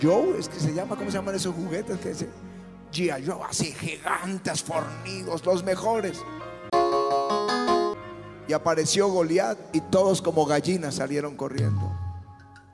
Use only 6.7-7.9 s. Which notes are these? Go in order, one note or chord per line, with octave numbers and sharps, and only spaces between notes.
C#3 F4
C#3
C#3
G#3
B3 G#4
G#3 F4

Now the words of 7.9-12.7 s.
Y apareció Goliat y todos como gallinas salieron corriendo.